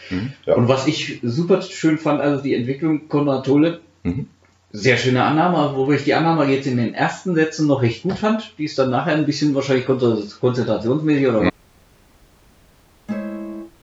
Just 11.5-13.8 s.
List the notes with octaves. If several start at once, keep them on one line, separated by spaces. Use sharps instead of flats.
G#3 A3 E4 C5 C#5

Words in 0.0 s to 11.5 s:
Mhm. Ja. Und was ich super schön fand, also die Entwicklung Konrad Tole, Mhm. Sehr schöne Annahme, wobei ich die Annahme jetzt in den ersten Sätzen noch recht gut fand. Die ist dann nachher ein bisschen wahrscheinlich konzen- konzentrationsmäßig oder Mhm.